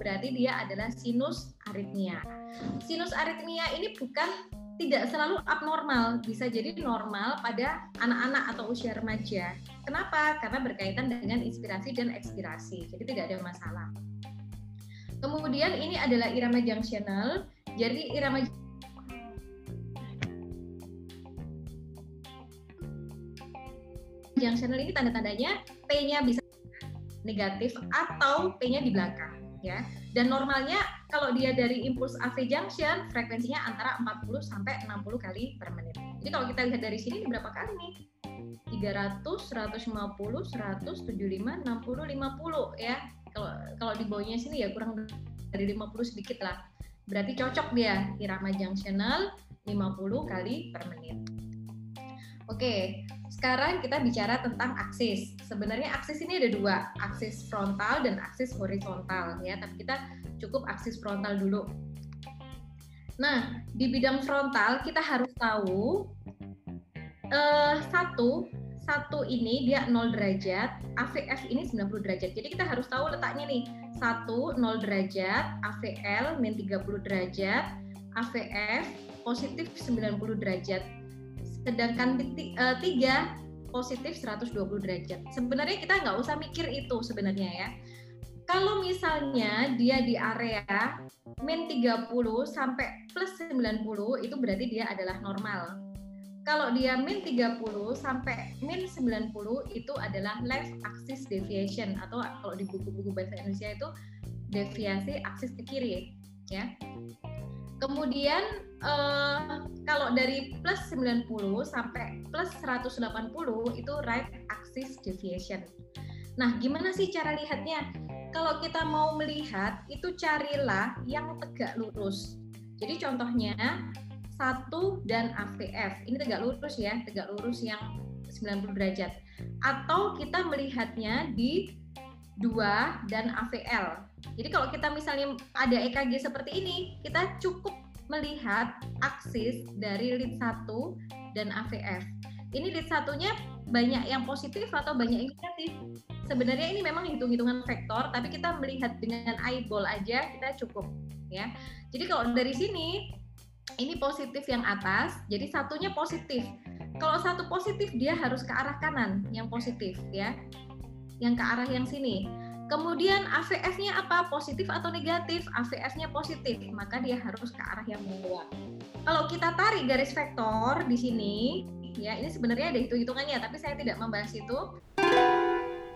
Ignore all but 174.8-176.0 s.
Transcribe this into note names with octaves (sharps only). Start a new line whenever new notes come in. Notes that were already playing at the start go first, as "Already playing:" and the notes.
F4 G4 G#4 B4 F#5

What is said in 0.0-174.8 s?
berarti dia adalah sinus aritmia. Sinus aritmia ini bukan tidak selalu abnormal, bisa jadi normal pada anak-anak atau usia remaja. Kenapa? Karena berkaitan dengan inspirasi dan ekspirasi, jadi tidak ada masalah. Kemudian ini adalah irama junctional. Jadi irama junctional ini tanda-tandanya P-nya bisa negatif atau P-nya di belakang ya. Dan normalnya kalau dia dari impuls AV junction frekuensinya antara 40 sampai 60 kali per menit. Jadi kalau kita lihat dari sini ini berapa kali nih? 300, 150, 175, 60, 50 ya kalau kalau di bawahnya sini ya kurang dari 50 sedikit lah. Berarti cocok dia irama junctional 50 kali per menit. Oke, sekarang kita bicara tentang aksis. Sebenarnya aksis ini ada dua, aksis frontal dan aksis horizontal ya, tapi kita cukup aksis frontal dulu. Nah, di bidang frontal kita harus tahu eh, satu satu ini dia 0 derajat, AVF ini 90 derajat. Jadi kita harus tahu letaknya nih. 1 0 derajat, AVL min 30 derajat, AVF positif 90 derajat. Sedangkan uh, 3 positif 120 derajat. Sebenarnya kita nggak usah mikir itu sebenarnya ya. Kalau misalnya dia di area min 30 sampai plus 90 itu berarti dia adalah normal kalau dia min 30 sampai min 90 itu adalah left axis deviation atau kalau di buku-buku bahasa Indonesia itu deviasi aksis ke kiri ya. Kemudian eh, kalau dari plus 90 sampai plus 180 itu right axis deviation. Nah, gimana sih cara lihatnya? Kalau kita mau melihat, itu carilah yang tegak lurus. Jadi contohnya, 1 dan AVF. Ini tegak lurus ya, tegak lurus yang 90 derajat. Atau kita melihatnya di 2 dan AVL. Jadi kalau kita misalnya ada EKG seperti ini, kita cukup melihat aksis dari lead 1 dan AVF. Ini lead satunya banyak yang positif atau banyak yang negatif. Sebenarnya ini memang hitung-hitungan vektor, tapi kita melihat dengan eyeball aja kita cukup ya. Jadi kalau dari sini ini positif yang atas, jadi satunya positif. Kalau satu positif dia harus ke arah kanan, yang positif ya, yang ke arah yang sini. Kemudian AVF-nya apa? Positif atau negatif? AVF-nya positif, maka dia harus ke arah yang bawah. Kalau kita tarik garis vektor di sini, ya ini sebenarnya ada hitung-hitungannya, tapi saya tidak membahas itu.